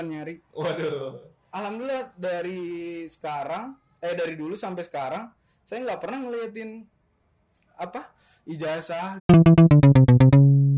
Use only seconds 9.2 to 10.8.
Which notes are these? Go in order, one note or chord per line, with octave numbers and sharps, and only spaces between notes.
F3
E3
E3
E3
D3
C#3
C3
B2
C3
C#3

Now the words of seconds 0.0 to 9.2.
nyari. Waduh. Alhamdulillah dari sekarang, eh dari dulu sampai sekarang, saya nggak pernah ngeliatin apa ijazah